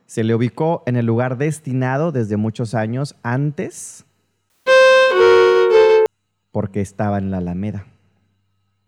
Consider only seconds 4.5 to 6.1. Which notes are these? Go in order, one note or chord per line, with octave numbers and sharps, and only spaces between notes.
C5
F#4 A#4
A4 C5